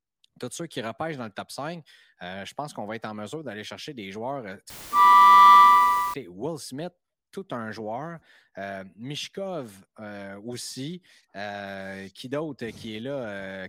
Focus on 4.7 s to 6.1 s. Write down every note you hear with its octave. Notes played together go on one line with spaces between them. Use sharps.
B5 D6